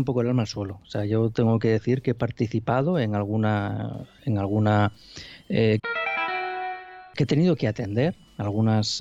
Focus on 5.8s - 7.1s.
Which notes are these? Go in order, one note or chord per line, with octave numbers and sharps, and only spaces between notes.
A#4
E5
G5
E4
F#4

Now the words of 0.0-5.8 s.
poco el alma al suelo. O sea, yo tengo que decir que he participado en alguna, en alguna, eh,